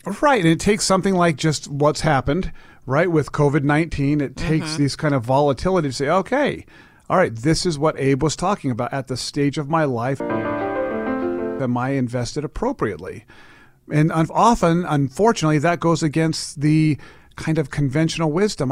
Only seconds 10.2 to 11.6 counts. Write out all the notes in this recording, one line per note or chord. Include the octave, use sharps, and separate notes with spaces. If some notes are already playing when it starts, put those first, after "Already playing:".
Already playing: F3 A#3 D4
A2
D4
G4
C5
A3
C4
F4
A3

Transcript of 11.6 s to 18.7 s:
Am I invested appropriately? And often, unfortunately, that goes against the kind of conventional wisdom.